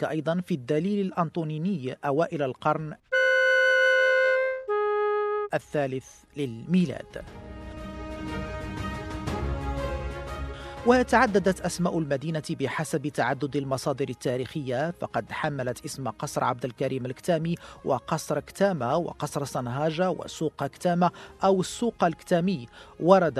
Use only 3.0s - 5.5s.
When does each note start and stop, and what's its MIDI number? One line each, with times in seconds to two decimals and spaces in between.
3.13 4.64 72
3.13 4.35 90
4.68 5.45 68